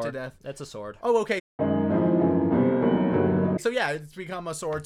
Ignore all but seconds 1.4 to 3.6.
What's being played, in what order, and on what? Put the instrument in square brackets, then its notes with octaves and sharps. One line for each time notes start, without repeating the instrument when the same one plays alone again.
[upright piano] F#2 D#3 G#3
G#2 F3 G#3 C4 E4
F#2 C#3 E3 A3
C2 B2 G3 C4
E1 D#2 D#3 F#3
G2 D3 F#3 A#3
D#4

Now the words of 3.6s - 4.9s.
So yeah, it's become a sword.